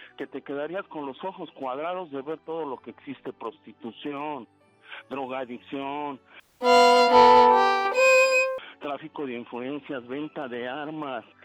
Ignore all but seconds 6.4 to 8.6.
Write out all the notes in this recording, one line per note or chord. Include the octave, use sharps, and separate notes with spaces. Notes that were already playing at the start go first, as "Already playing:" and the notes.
B3 F5
B3 A4
G4
C5 D#7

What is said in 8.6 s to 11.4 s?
tráfico de influencias, venta de armas,